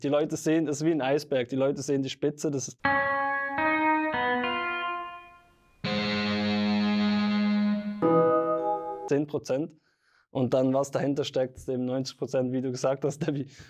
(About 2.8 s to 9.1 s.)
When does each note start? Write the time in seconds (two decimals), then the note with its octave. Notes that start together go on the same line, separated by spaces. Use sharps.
2.85 C#4
3.58 D#4
4.14 B3
4.44 F4
5.85 G#3 C5
8.02 E3 D#5 D#6
8.58 G4 G#5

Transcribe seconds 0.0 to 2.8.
Die Leute sehen, das ist wie ein Eisberg, die Leute sehen die Spitze, das ist